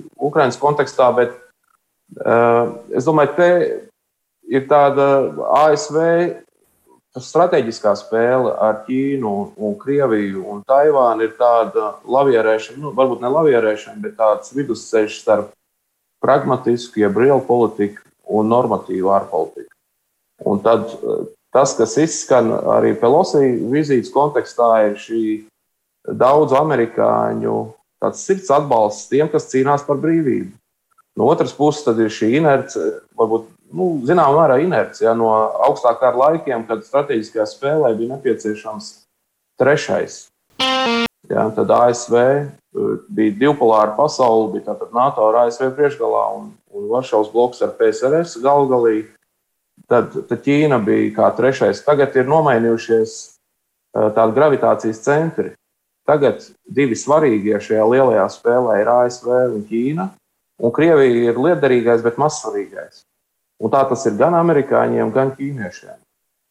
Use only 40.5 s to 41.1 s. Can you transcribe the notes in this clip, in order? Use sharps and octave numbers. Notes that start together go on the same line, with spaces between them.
C4
A#3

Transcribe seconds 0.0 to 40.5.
Ukraiņas kontekstā, bet uh, es domāju, te ir tāda ASV strateģiskā spēle ar Ķīnu, un Krieviju un Taivānu ir tāda lavierēšana, nu, varbūt ne lavierēšana, bet tāds vidusceļš starp pragmatisku, jeb reālu politiku un normatīvu ārpolitiku. Un tad eh, tas, kas izskan arī Pelosi vizītes kontekstā, ir šī daudzu amerikāņu sirds atbalsts tiem, kas cīnās par brīvību. No otras puses, tad ir šī inerce, varbūt nu, zināmā mērā inerce ja, no augstākā laikiem, kad strateģiskajā spēlē bija nepieciešams trešais.